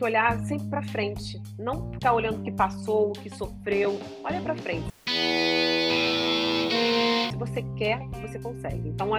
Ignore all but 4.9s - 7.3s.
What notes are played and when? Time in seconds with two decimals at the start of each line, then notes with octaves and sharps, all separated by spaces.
5.08 E2 B3
5.90 A2
6.71 A#3 F#4 C5